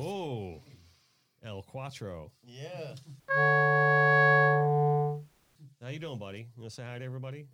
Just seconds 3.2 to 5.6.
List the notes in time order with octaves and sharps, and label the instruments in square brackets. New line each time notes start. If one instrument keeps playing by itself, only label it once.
[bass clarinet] D3 [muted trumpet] C#5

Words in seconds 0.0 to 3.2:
Oh, El Cuatro. Yeah.